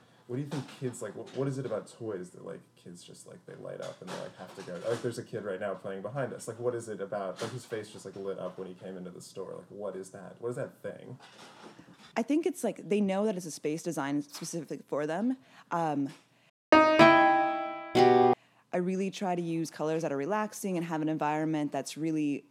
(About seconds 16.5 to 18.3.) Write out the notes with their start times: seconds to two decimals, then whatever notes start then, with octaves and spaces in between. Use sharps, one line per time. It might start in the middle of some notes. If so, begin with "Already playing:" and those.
16.72 D#4
16.99 E4 D#5 G5 C#6
17.95 B2 F#4 G4